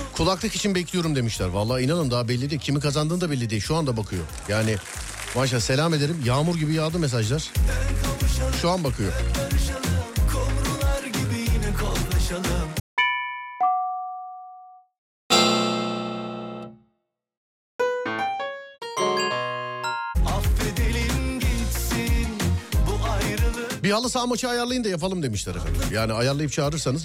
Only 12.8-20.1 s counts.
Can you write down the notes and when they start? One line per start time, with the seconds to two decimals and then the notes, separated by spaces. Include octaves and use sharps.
12.98 B5 A6 C#7 D7 F#7
13.61 F#5 D6
15.31 B1 F3 A3 F5 G5 C6
17.79 B4
18.06 A2
18.19 G5
18.39 C#5
18.82 A#4
18.97 D3 F#3 G#3 C6 C7 G7
19.17 G#6 D#7 F7
19.31 B2
19.84 A#5 F6